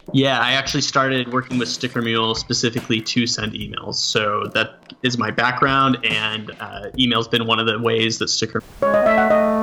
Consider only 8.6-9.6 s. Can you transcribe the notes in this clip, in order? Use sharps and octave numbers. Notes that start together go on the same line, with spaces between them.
G#3 C#5
D#5
B3
A3 E5
F#5
A3 D#5